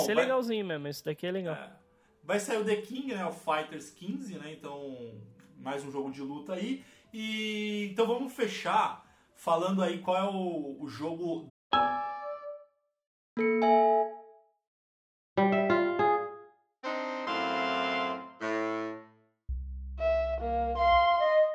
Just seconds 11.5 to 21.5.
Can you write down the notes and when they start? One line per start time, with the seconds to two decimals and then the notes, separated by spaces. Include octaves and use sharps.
11.73 D5 G#5 E6
13.37 A#3 A4 C#7
13.62 A4 E5 G#5
15.37 G3
15.52 E5
15.70 F4
15.99 G#4
16.84 C4 D4 D#4 C5
17.27 F#2 A2 C4 E4 F5 C6
18.41 A2
19.49 C2
19.99 E5
20.41 A#3
20.78 F5 C6
21.19 D#5